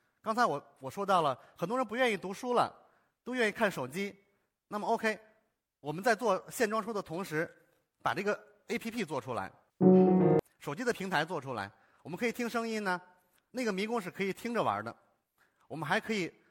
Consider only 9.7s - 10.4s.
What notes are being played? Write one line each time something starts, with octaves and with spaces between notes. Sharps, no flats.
D3 E3 F#3
E3 F#3
D#3 F3